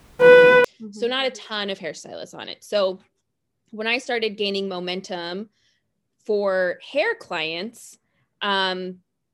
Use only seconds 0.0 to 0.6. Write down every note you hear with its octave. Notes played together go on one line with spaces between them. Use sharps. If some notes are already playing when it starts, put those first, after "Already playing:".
B4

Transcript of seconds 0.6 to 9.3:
Mm-hmm. So not a ton of hairstylists on it. So when I started gaining momentum for hair clients, um,